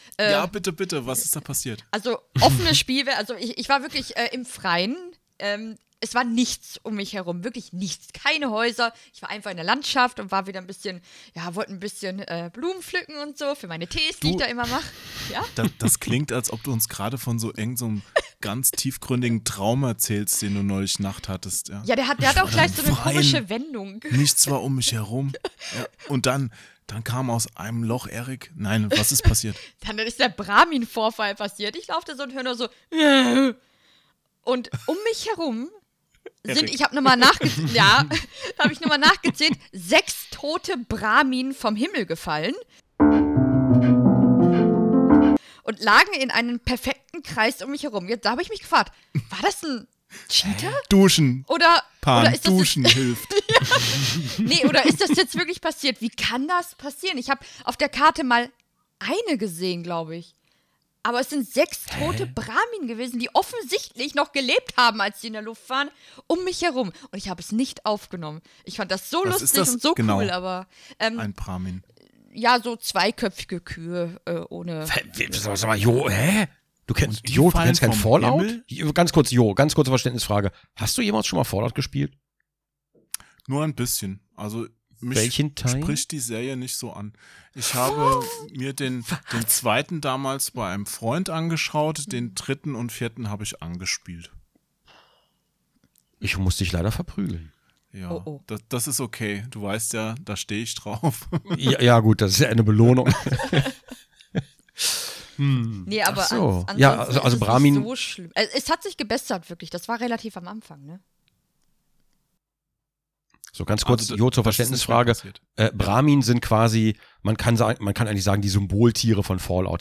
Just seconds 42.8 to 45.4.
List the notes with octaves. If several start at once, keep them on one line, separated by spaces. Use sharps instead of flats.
D2
D2
C3
C3
B2
B3
C2
B3
F3
A3
A3
C4
D2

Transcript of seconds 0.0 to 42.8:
Äh, ja, bitte, bitte, was ist da passiert? Also offenes Spielwelt, also ich, ich war wirklich äh, im Freien. Ähm, es war nichts um mich herum, wirklich nichts. Keine Häuser. Ich war einfach in der Landschaft und war wieder ein bisschen, ja, wollte ein bisschen äh, Blumen pflücken und so für meine Tees, die ich da immer mache. Ja? Das, das klingt, als ob du uns gerade von so irgendeinem ganz tiefgründigen Traum erzählst, den du neulich Nacht hattest. Ja. Ja, der hat, der hat auch gleich so eine Freien. komische Wendung. Nichts war um mich herum. Ja. Und dann, dann kam aus einem Loch Erik. Nein, was ist passiert? Dann ist der Brahmin-Vorfall passiert. Ich laufe da so und höre nur so. Und um mich herum sind, ich habe nochmal nachgezählt, ja, habe ich nochmal nachgezählt, sechs tote Brahmin vom Himmel gefallen